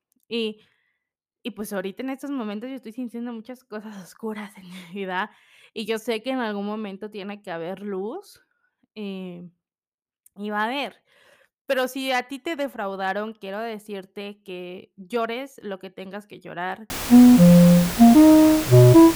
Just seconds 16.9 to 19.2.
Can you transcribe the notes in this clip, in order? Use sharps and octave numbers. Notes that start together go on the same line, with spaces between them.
B3
F3
A#3
D#4
B2
E4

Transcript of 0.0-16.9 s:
Y y pues ahorita en estos momentos yo estoy sintiendo muchas cosas oscuras en mi vida, y yo sé que en algún momento tiene que haber luz, eh, y va a haber. Pero si a ti te defraudaron, quiero decirte que llores lo que tengas que llorar,